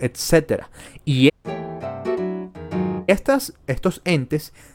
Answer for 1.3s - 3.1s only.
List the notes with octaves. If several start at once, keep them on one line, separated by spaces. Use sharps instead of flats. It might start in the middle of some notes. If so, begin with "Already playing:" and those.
D#2 E3 A3 G4 C#5 G5
G2 C3 G3 C5 E5 F#5
A#3 F#4 G4 A4 B4 E5
F#3 D4 E4 F#4
E2 D#3
F2 G#2 D#3 F#3 D#4 F4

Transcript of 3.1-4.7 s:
estas, estos entes